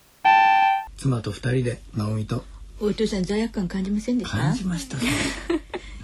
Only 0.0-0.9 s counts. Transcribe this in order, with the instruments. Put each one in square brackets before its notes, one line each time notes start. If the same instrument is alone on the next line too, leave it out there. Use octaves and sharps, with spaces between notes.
[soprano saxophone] G5 [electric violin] A5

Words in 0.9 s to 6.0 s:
妻と2人で直美と。お父さん罪悪感感じませんでした？感じました